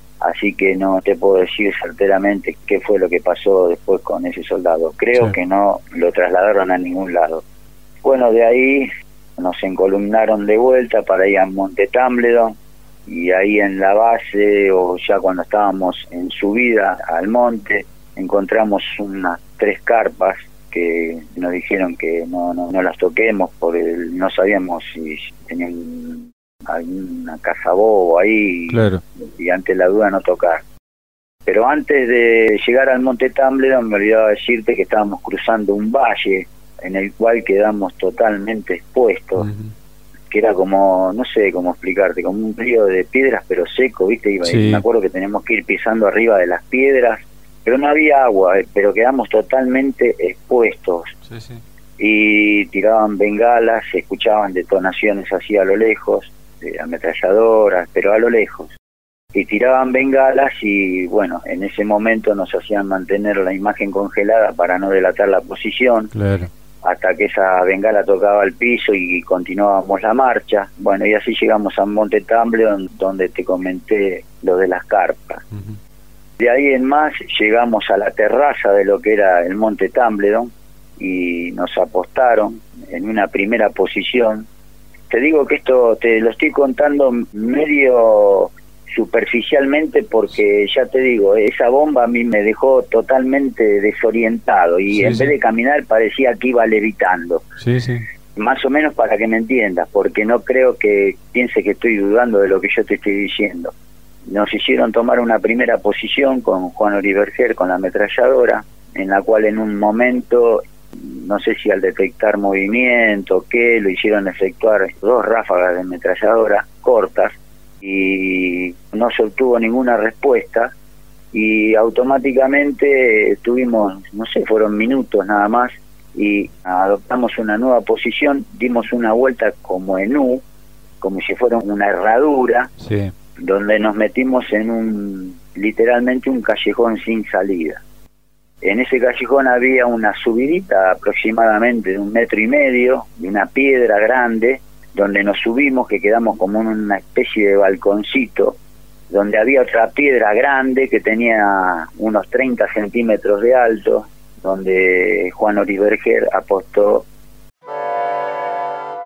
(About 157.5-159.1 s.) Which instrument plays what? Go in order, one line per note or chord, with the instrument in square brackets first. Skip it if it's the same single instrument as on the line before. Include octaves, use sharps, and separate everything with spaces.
[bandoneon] D3 G4 A4 [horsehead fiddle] B4 [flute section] C#5 D5 [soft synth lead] F5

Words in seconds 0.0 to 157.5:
así que no te puedo decir certeramente qué fue lo que pasó después con ese soldado. Creo que no lo trasladaron a ningún lado. Bueno, de ahí nos encolumnaron de vuelta para ir a Monte Tambledon y ahí en la base o ya cuando estábamos en subida al monte encontramos unas tres carpas que nos dijeron que no, no, no las toquemos porque no sabíamos si tenían alguna casa bobo ahí y ante la duda no tocar. Pero antes de llegar al Monte Tambledon me olvidaba decirte que estábamos cruzando un valle en el cual quedamos totalmente expuestos, que era como, no sé cómo explicarte, como un río de piedras pero seco, ¿viste? Y me acuerdo que teníamos que ir pisando arriba de las piedras, pero no había agua, eh, pero quedamos totalmente expuestos. Y tiraban bengalas, se escuchaban detonaciones así a lo lejos de ametralladoras, pero a lo lejos. Y tiraban bengalas y bueno, en ese momento nos hacían mantener la imagen congelada para no delatar la posición. Hasta que esa bengala tocaba el piso y continuábamos la marcha. Bueno, y así llegamos a Monte Tambleon, donde te comenté lo de las carpas. De ahí en más llegamos a la terraza de lo que era el Monte Tambledon y nos apostaron en una primera posición te digo que esto te lo estoy contando medio superficialmente porque ya te digo, esa bomba a mí me dejó totalmente desorientado y en vez de caminar parecía que iba levitando. Sí, sí. Más o menos para que me entiendas, porque no creo que piense que estoy dudando de lo que yo te estoy diciendo. Nos hicieron tomar una primera posición con Juan Oliverger con la ametralladora, en la cual en un momento no sé si al detectar movimiento, qué, lo hicieron efectuar dos ráfagas de ametralladora cortas y no se obtuvo ninguna respuesta y automáticamente tuvimos, no sé, fueron minutos nada más y adoptamos una nueva posición, dimos una vuelta como en U, como si fuera una herradura, donde nos metimos en un, literalmente un callejón sin salida. En ese callejón había una subidita aproximadamente de un metro y medio, de una piedra grande, donde nos subimos, que quedamos como en una especie de balconcito, donde había otra piedra grande que tenía unos 30 centímetros de alto, donde Juan Oriberger apostó